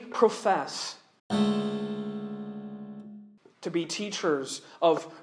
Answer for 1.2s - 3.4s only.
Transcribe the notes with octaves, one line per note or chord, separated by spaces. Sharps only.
C#2 D3 G#3 A3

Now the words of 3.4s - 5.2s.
to be teachers of